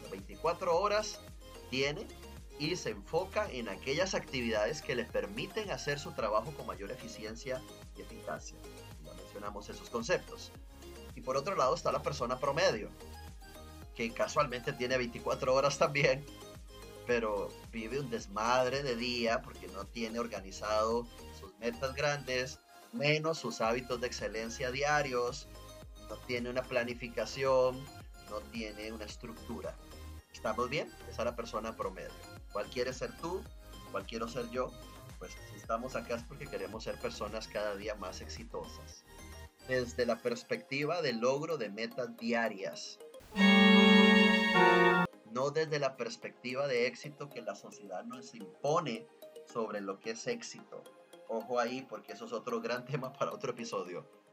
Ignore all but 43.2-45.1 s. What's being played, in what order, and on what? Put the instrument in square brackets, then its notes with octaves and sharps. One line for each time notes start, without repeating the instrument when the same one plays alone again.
[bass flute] G3 [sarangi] A3 [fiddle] C#5 A#5
[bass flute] F3 [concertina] F#4 A#4 [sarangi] A5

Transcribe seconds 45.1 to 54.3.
no desde la perspectiva de éxito que la sociedad nos impone sobre lo que es éxito. Ojo ahí porque eso es otro gran tema para otro episodio.